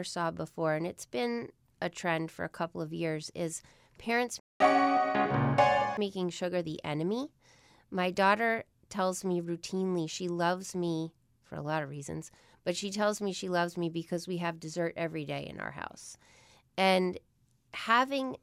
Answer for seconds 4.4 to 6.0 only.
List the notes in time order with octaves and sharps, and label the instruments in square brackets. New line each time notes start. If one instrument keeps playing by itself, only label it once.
[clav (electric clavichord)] C#4 G4 [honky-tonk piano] D#5 F#5 C#6
[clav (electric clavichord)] G#3 C#4 F4
C#2 A#2
[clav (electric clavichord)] C#5 [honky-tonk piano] D5 [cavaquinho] F#5 G#5 C6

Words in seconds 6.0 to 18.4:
making sugar the enemy. My daughter tells me routinely she loves me for a lot of reasons, but she tells me she loves me because we have dessert every day in our house. And having